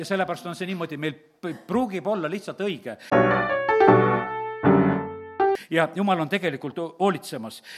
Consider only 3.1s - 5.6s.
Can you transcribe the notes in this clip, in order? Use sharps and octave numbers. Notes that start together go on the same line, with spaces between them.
B1 B2 G3 D4 C#5
D5
C#5
A4
G4
B1 B2 G3 D4 A4
F#1 F#2 D3 G3
G4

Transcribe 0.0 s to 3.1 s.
ja sellepärast on see niimoodi, meil pruugib olla lihtsalt õige